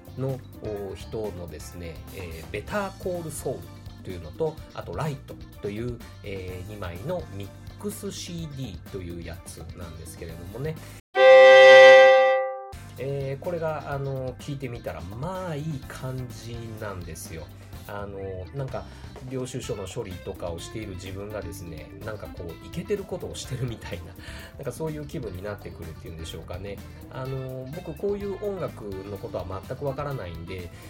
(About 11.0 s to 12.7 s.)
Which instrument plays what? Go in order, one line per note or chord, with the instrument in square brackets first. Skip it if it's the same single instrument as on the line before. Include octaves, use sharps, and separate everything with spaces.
[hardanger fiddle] G4 C5